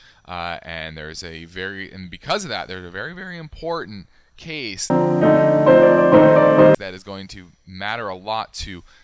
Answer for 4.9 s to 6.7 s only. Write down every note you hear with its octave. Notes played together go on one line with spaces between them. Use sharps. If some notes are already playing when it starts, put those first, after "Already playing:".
Already playing: D3 F3 C4 G5 A#5
D3 A3 D#4
F3 C4 D#4 C5
D5
D5
D#3 A3 C4 D#4 C5
D5
D#3 G3 C5 D#5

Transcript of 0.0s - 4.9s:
Uh, and there's a very, and because of that, there's a very, very important case